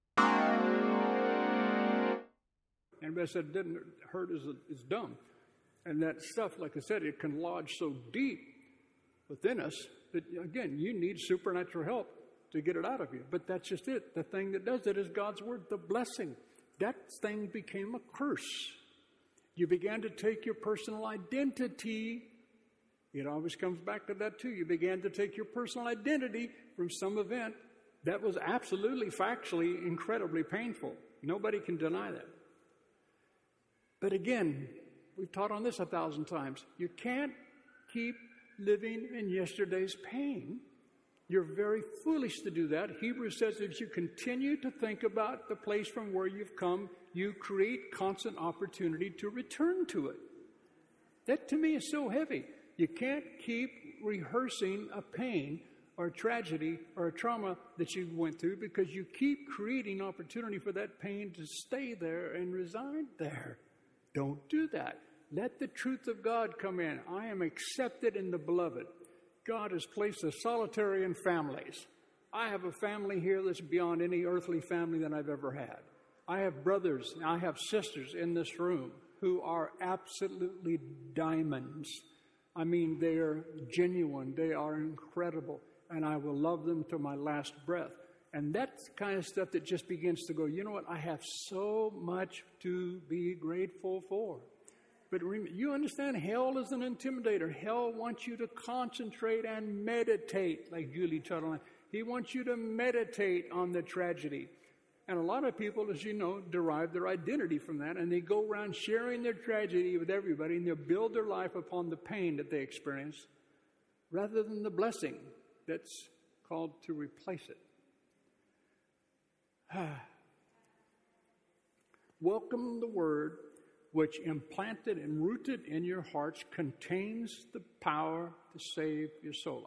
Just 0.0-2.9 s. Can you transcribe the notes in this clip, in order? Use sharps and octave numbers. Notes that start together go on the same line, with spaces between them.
G#3 A#3 C4 D4 F#4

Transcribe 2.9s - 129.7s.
Anybody said it didn't hurt is, is dumb. And that stuff, like I said, it can lodge so deep within us that, again, you need supernatural help to get it out of you. But that's just it. The thing that does it is God's word, the blessing. That thing became a curse. You began to take your personal identity. It always comes back to that, too. You began to take your personal identity from some event that was absolutely, factually, incredibly painful. Nobody can deny that. But again, we've taught on this a thousand times. You can't keep living in yesterday's pain. You're very foolish to do that. Hebrews says if you continue to think about the place from where you've come, you create constant opportunity to return to it. That to me is so heavy. You can't keep rehearsing a pain or a tragedy or a trauma that you went through because you keep creating opportunity for that pain to stay there and reside there. Don't do that. Let the truth of God come in. I am accepted in the beloved. God has placed a solitary in families. I have a family here that's beyond any earthly family that I've ever had. I have brothers, I have sisters in this room who are absolutely diamonds. I mean, they are genuine, they are incredible, and I will love them to my last breath. And that's kind of stuff that just begins to go, you know what? I have so much to be grateful for. But you understand, hell is an intimidator. Hell wants you to concentrate and meditate, like Julie Tuttle. He wants you to meditate on the tragedy. And a lot of people, as you know, derive their identity from that, and they go around sharing their tragedy with everybody, and they build their life upon the pain that they experience rather than the blessing that's called to replace it. Welcome the word which implanted and rooted in your hearts contains the power to save your soul.